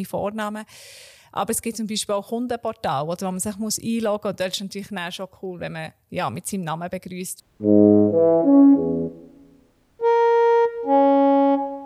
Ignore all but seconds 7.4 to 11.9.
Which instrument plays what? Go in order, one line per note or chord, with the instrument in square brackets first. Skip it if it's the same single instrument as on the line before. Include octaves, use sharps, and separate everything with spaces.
[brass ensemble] G#2
E3
C#4
E2
[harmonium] A#4
C#4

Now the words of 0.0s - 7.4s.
Vorname. Aber es gibt zum Beispiel auch Kundenportal, oder, wo man sich muss einloggen muss. Und dort ist natürlich dann schon cool, wenn man ja, mit seinem Namen begrüßt